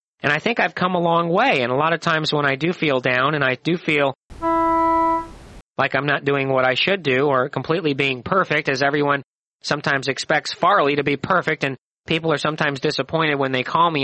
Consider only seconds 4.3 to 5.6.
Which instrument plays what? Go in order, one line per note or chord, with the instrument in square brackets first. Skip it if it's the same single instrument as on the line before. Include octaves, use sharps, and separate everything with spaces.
[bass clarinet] E4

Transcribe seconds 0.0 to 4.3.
And I think I've come a long way. And a lot of times when I do feel down and I do feel